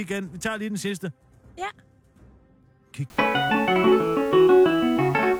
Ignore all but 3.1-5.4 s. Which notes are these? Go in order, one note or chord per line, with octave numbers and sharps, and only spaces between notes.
A3 C#4 B4
C#3 F#5
A3 C#4 A5
F#3 F#5
E4
A3 C#4 F#4
A4
E3
C#4
E3 F#4
C#4 F#4
E3 E4
B3
C#3 F#4
A3 C#4 F#4 A4